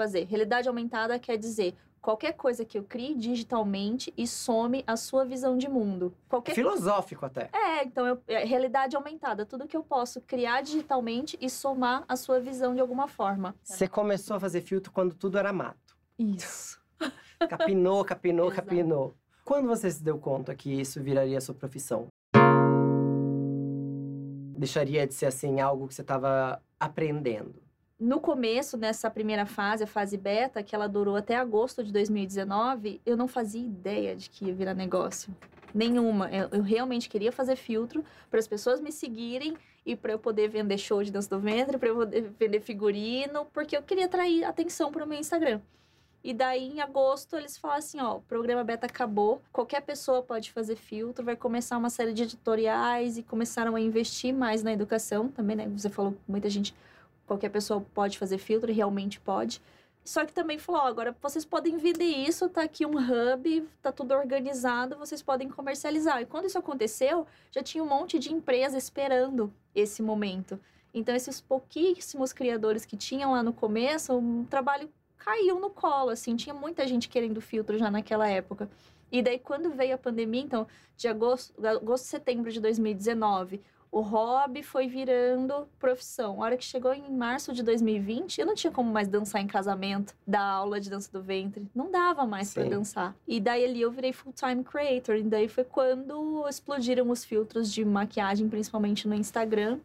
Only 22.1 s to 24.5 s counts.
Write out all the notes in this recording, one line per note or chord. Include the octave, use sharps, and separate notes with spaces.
C#3 A#3 F4